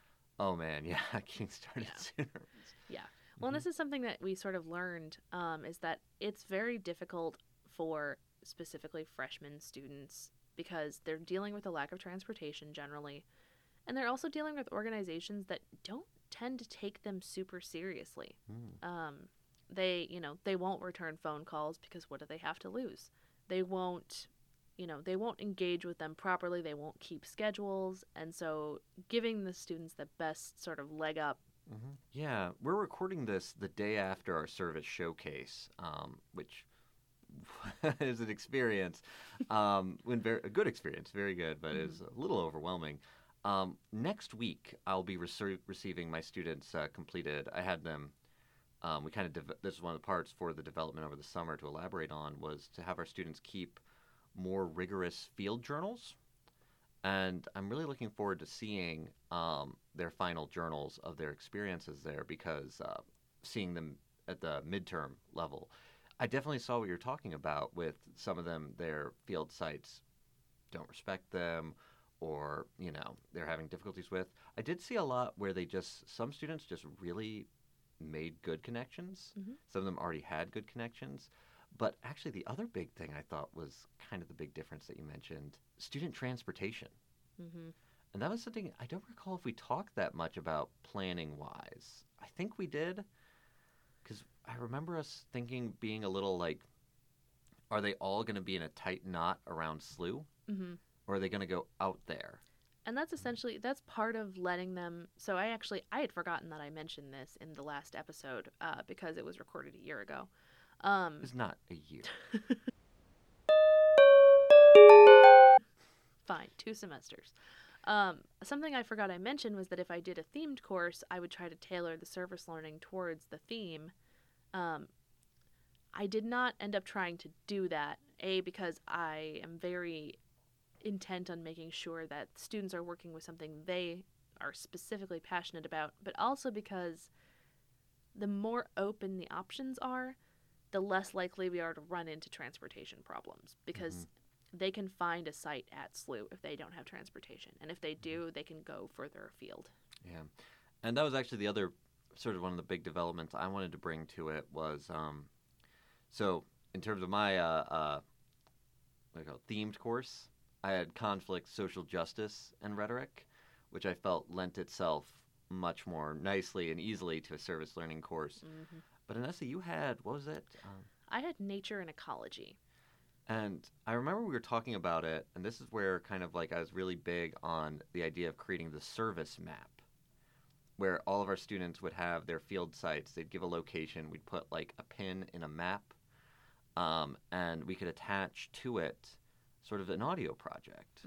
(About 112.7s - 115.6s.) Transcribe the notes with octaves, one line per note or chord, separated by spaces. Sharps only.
D#5
C#5
D5
G#4
A5
C5
G5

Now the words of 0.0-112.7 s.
oh man, yeah, getting started Yeah. sooner. yeah. Well, and this is something that we sort of learned um, is that it's very difficult for specifically freshman students because they're dealing with a lack of transportation generally. And they're also dealing with organizations that don't tend to take them super seriously. Hmm. Um, they, you know, they won't return phone calls because what do they have to lose? They won't you know, they won't engage with them properly, they won't keep schedules, and so giving the students the best sort of leg up. Yeah, we're recording this the day after our service showcase, um, which is an experience, um, when very, a good experience, very good, but is a little overwhelming. Um, next week, I'll be rece- receiving my students uh, completed. I had them. Um, we kind of dev- this is one of the parts for the development over the summer to elaborate on was to have our students keep more rigorous field journals and I'm really looking forward to seeing um, their final journals of their experiences there because uh, seeing them at the midterm level, I definitely saw what you're talking about with some of them. Their field sites don't respect them, or you know they're having difficulties with. I did see a lot where they just some students just really made good connections. Mhm. Some of them already had good connections. But actually, the other big thing I thought was kind of the big difference that you mentioned student transportation. hmm And that was something I don't recall if we talked that much about planning wise. I think we did. Because I remember us thinking, being a little like, are they all going to be in a tight knot around SLU? hmm Or are they going to go out there? And that's essentially that's part of letting them. So I actually I had forgotten that I mentioned this in the last episode uh, because it was recorded a year ago. Um, It's not a year.